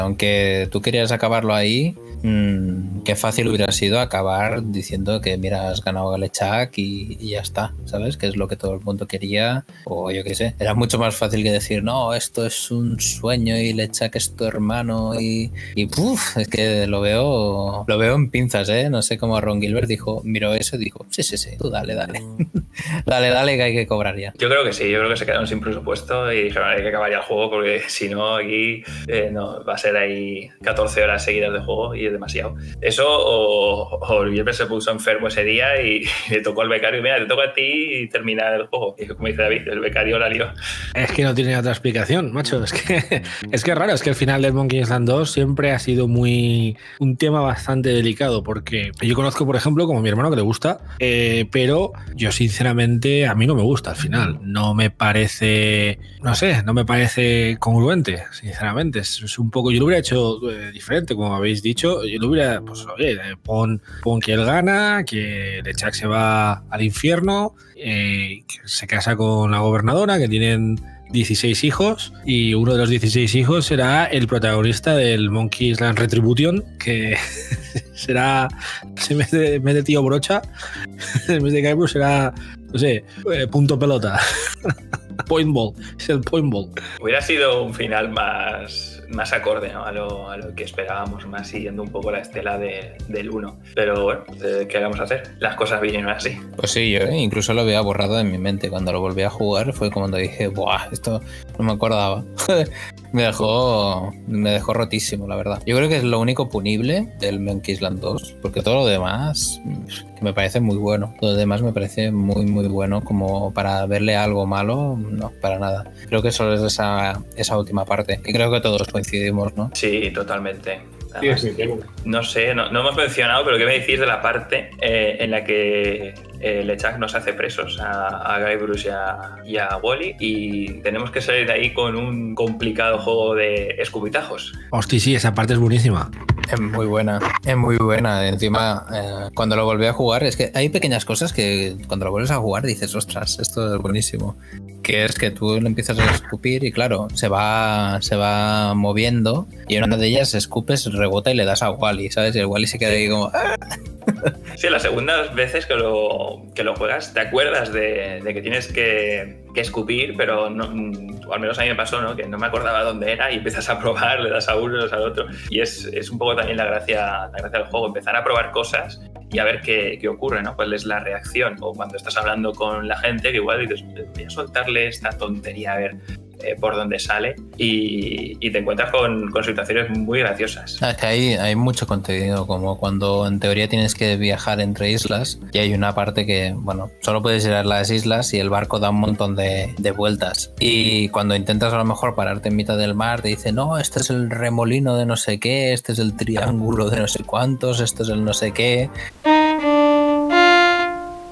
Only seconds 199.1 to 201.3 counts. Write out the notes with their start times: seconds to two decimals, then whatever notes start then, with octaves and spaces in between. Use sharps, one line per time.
199.25 D#4
199.61 D4
200.31 F4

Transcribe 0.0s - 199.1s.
Aunque tú querías acabarlo ahí, mmm, qué fácil hubiera sido acabar diciendo que, mira, has ganado Galechak y, y, ya está, ¿sabes? Que es lo que todo el mundo quería. O yo qué sé. Era mucho más fácil que decir, no, esto es un sueño y Lechak es tu hermano y, y puf, es que lo veo, lo veo en pinzas, ¿eh? No sé cómo Ron Gilbert dijo, miró eso y dijo, sí, sí, sí, tú dale, dale. dale, dale, que hay que cobrar ya. Yo creo que sí, yo creo que se quedaron sin presupuesto y dijeron, hay que acabar ya el juego porque si no, aquí eh, no, va a ser ahí 14 horas seguidas de juego y es demasiado. Eso, o, o se puso enfermo ese día y, y, le tocó al becario, mira, te toca a ti y terminar el juego. Y como dice David, el becario la lió. Es que no tiene otra explicación, macho. Es que es que raro, es que el final del Monkey Island 2 siempre ha sido muy un tema bastante delicado porque yo conozco, por ejemplo, como mi hermano que le gusta, eh, pero yo sinceramente a mí no me gusta al final. No me parece, no sé, no me parece congruente, sinceramente. Es, es un poco, yo lo hubiera hecho eh, diferente, como habéis dicho. Yo lo hubiera, pues oye, eh, pon, pon que él gana, que Lechak se va al infierno, eh, que se casa con la gobernadora, que tienen 16 hijos y uno de los 16 hijos será el protagonista del Monkey Island Retribution, que será, en vez de tío brocha, en vez de Guybrush será, no sé, eh, punto pelota. point ball, es el point ball. Hubiera sido un final más más acorde ¿no? a, lo, a, lo, que esperábamos, más siguiendo un poco la estela de, del 1. Pero bueno, ¿qué vamos a hacer? Las cosas vinieron así. Pues sí, yo incluso lo había borrado de mi mente. Cuando lo volví a jugar fue cuando dije, ¡buah! Esto no me acordaba. me dejó me dejó rotísimo, la verdad. Yo creo que es lo único punible del Monkey Island 2, porque todo lo demás que me parece muy bueno. Todo lo demás me parece muy, muy bueno como para verle algo malo, no, para nada. Creo que solo es esa, esa última parte. Y creo que todos coincidimos, ¿no? Sí, totalmente. Además, sí, no sé, no, no, hemos mencionado, pero ¿qué me decís de la parte eh, en la que eh, Lechak nos hace presos a, a Guybrush y a, y a, Wally y tenemos que salir de ahí con un complicado juego de escupitajos? Hostia, sí, esa parte es buenísima. Es muy buena, es muy buena. Encima, eh, cuando lo volví a jugar, es que hay pequeñas cosas que cuando lo vuelves a jugar dices, ostras, esto es buenísimo. Que es que tú lo empiezas a escupir y claro, se va, se va moviendo y en una de ellas escupes, rebota y le das a Wally, ¿sabes? Y el Wally se queda ahí como... Sí, las segundas veces que lo, que lo juegas te acuerdas de, que tienes que, escupir, pero o al menos a mí me pasó, ¿no? Que no me acordaba dónde era y empiezas a probar, le das a uno, le das al otro. Y es, es un poco también la gracia, la gracia del juego, empezar a probar cosas y a ver qué, qué, ocurre, ¿no? ¿Cuál es la reacción? O cuando estás hablando con la gente, que igual dices, voy a soltarle esta tontería, a ver, eh, por donde sale y, y te encuentras con, con, situaciones muy graciosas. Es que hay, hay mucho contenido, como cuando en teoría tienes que viajar entre islas y hay una parte que, bueno, solo puedes ir a las islas y el barco da un montón de, de vueltas. Y cuando intentas a lo mejor pararte en mitad del mar, te dice, no, este es el remolino de no sé qué, este es el triángulo de no sé cuántos, este es el no sé qué.